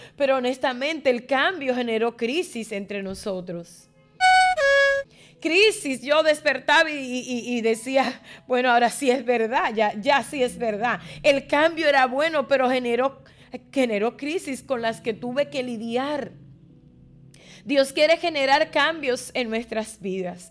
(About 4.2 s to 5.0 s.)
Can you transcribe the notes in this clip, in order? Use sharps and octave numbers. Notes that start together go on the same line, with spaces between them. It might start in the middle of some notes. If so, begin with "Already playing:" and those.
Already playing: F#5
D#5
C#5